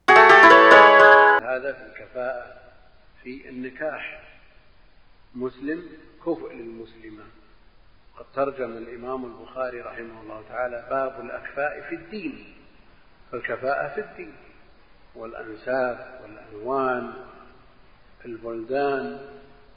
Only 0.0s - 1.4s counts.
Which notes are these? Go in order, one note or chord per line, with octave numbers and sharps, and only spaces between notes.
F#4 G#4
A3
G4 A4
E4
B4 C#5
G#3 B4 C#5
G#3